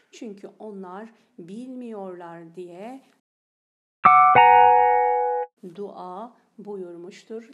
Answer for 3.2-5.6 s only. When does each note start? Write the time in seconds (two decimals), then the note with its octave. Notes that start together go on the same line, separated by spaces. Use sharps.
4.05 F#5 D6 E6
4.35 B4 F#5 G#5 A#5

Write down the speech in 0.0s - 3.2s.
çünkü onlar bilmiyorlar diye